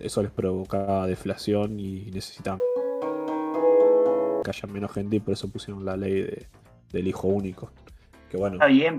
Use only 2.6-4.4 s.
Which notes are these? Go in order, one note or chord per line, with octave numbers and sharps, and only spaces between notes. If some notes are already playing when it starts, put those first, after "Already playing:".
Already playing: B4
C#4
D#3
D#3
E3 G#4
A3
C#3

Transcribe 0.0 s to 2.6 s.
eso les provocaba deflación y necesitaban